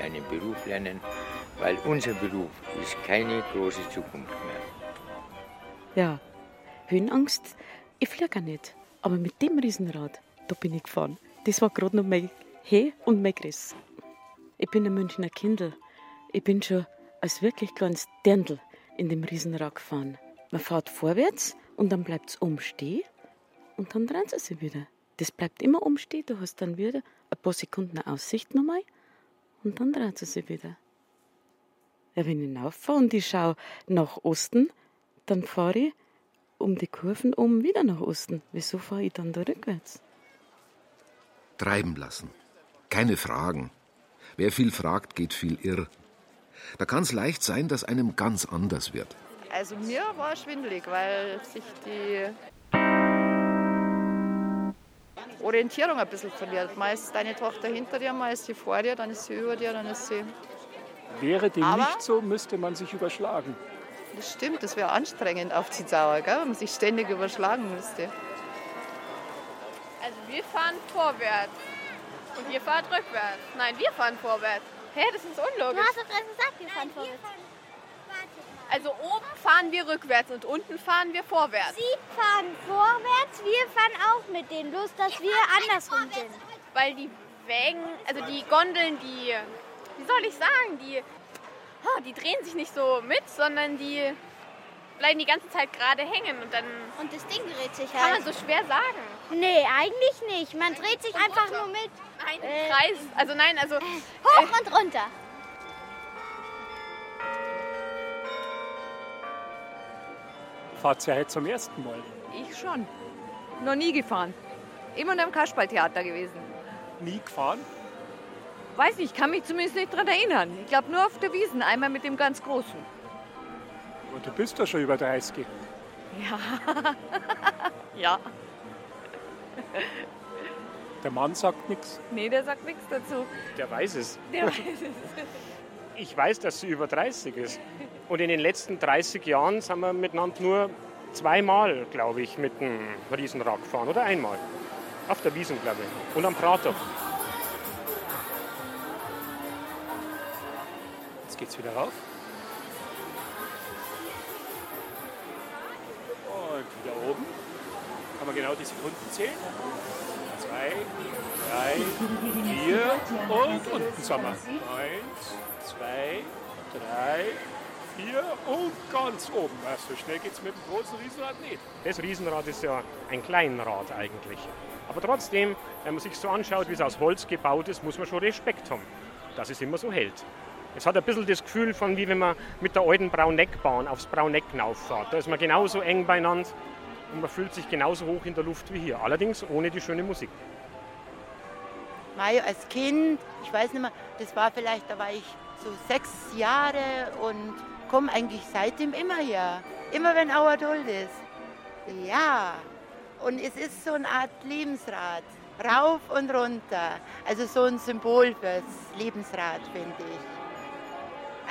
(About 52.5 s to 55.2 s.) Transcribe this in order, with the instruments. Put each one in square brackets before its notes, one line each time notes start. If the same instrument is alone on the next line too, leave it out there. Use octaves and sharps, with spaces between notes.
[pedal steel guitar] G3 C4 D#4 E4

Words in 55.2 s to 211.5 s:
Orientierung ein bisschen verliert. Meist deine Tochter hinter dir, mal ist sie vor dir, dann ist sie über dir, dann ist sie. Wäre dem Aber- nicht so, müsste man sich überschlagen. Das stimmt, das wäre anstrengend auf die Dauer, gell? wenn man sich ständig überschlagen müsste. Also wir fahren vorwärts und ihr fahrt rückwärts. Nein, wir fahren vorwärts. Hä, das ist Du unlogisch. hast doch gerade gesagt, wir fahren vorwärts. Also oben fahren wir rückwärts und unten fahren wir vorwärts. Sie fahren vorwärts, wir fahren auch mit denen, bloß dass wir andersrum sind. Weil die Wägen, also die Gondeln, die, wie soll ich sagen, die, oh, die drehen sich nicht so mit, sondern die bleiben die ganze Zeit gerade hängen und dann Und das Ding dreht sich kann man halt. so schwer sagen. Nee, eigentlich nicht. Man dreht sich einfach nur mit. Nein, Äh, Kreis, also nein, also Hoch und runter. Fahrt ja heute zum ersten Mal. Ich schon. Noch nie gefahren. Immer nur im Kasperltheater gewesen. Nie gefahren? Weiß nicht, kann mich zumindest nicht daran erinnern. Ich glaube nur auf der Wiesen, einmal mit dem ganz Großen. Und du bist doch schon über 30. Ja. ja. Der Mann sagt nichts. Nee, der sagt nichts dazu. Der weiß es. Der weiß es. Ich weiß, dass sie über 30 ist. Und in den letzten 30 Jahren sind wir miteinander nur zweimal, glaube ich, mit dem Riesenrad gefahren. Oder einmal. Auf der Wiesen, glaube ich. Und am Prater. Jetzt geht's wieder rauf. Und wieder oben. Kann man genau die Sekunden zählen. Zwei, drei, vier und unten wir. Eins, zwei, drei, vier und ganz oben. So schnell geht's mit dem großen Riesenrad nicht. Das Riesenrad ist ja ein Kleinrad eigentlich. Aber trotzdem, wenn man sich so anschaut, wie es aus Holz gebaut ist, muss man schon Respekt haben, dass es immer so hält. Es hat ein bisschen das Gefühl von, wie wenn man mit der alten Brauneckbahn aufs Brauneck hinauffährt. Da ist man genauso eng beieinander und man fühlt sich genauso hoch in der Luft wie hier. Allerdings ohne die schöne Musik. Mai als Kind, ich weiß nicht mehr, das war vielleicht, da war ich so sechs Jahre und komme eigentlich seitdem immer her. Immer wenn Auerduld ist. Ja, und es ist so eine Art Lebensrad. Rauf und runter. Also so ein Symbol fürs Lebensrad, finde ich.